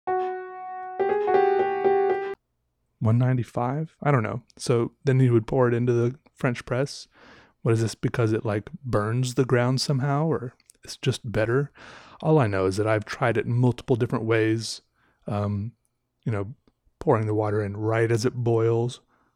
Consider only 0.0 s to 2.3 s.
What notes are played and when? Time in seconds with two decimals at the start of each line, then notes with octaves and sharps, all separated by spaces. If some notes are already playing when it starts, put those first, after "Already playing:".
0.07 F#4
1.00 G4
1.09 G#4
1.27 F#4
1.34 G4
1.59 G4
1.84 G4
2.10 G4